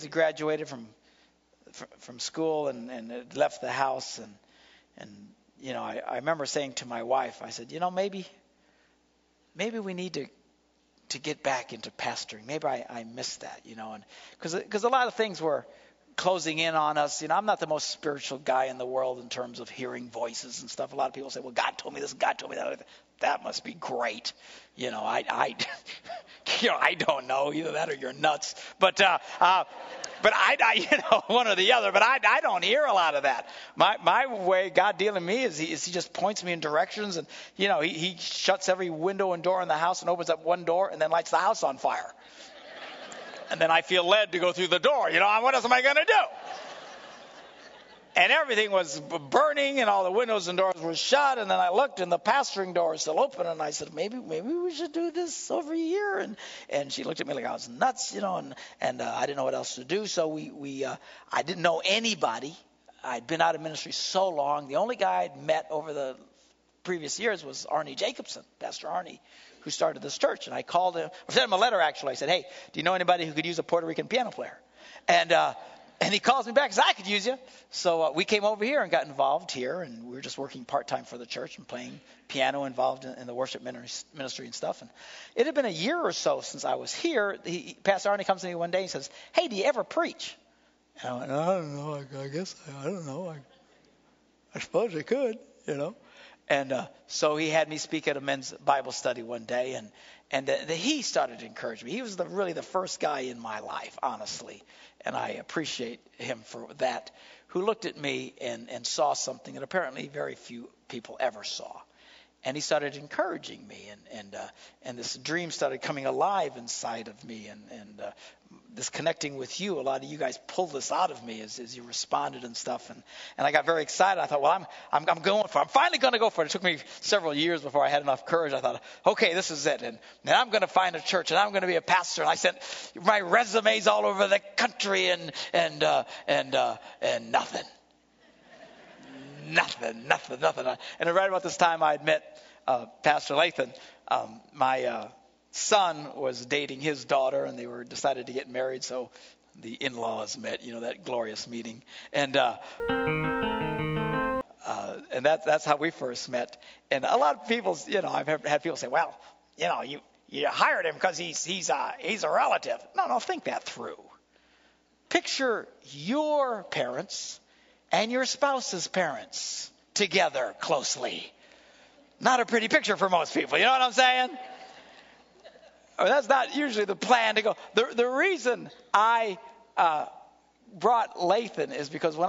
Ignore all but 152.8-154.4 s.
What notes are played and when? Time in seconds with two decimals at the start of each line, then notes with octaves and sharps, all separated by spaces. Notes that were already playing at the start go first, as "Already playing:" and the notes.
Already playing: A#4
152.89 C4
153.07 D#3
153.24 C4
153.43 A3
153.61 D#3
153.79 D#3
153.96 A3 C5
154.13 C4